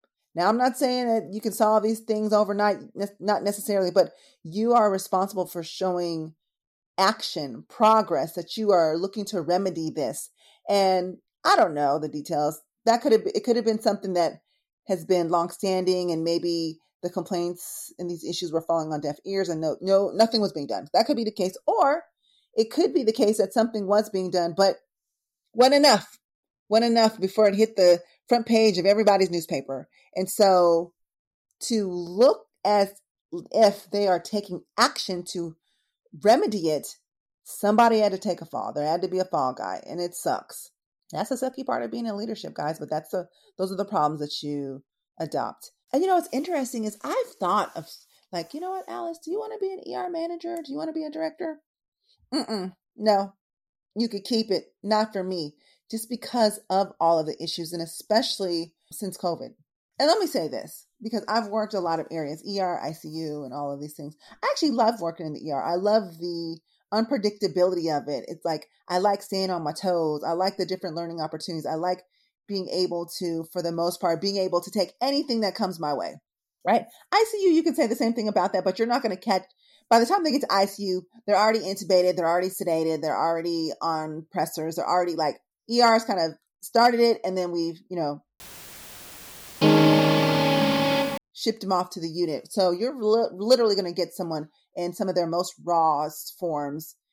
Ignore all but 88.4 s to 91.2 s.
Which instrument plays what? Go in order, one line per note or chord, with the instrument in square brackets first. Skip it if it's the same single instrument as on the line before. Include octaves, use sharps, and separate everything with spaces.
[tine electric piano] D#3 G#3 [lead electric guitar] C#4 D4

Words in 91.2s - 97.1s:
shipped them off to the unit. So you're li- literally going to get someone in some of their most rawest forms